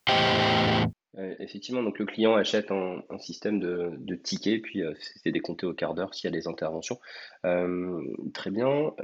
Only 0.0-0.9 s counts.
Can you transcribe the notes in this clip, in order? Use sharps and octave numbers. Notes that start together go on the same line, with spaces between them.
E2 A2 G4 C5 D#5 G5